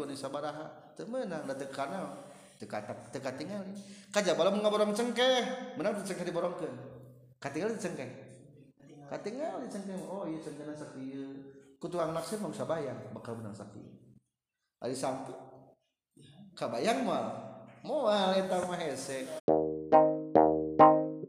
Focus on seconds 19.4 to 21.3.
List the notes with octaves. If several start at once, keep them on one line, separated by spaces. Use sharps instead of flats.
D#2
D#3 C4 D#4
D#2
D#3 C4 D#4